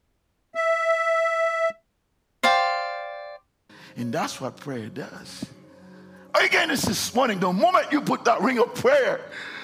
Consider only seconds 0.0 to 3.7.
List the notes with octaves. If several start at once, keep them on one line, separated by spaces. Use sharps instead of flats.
E5
C5 D5 F5 G5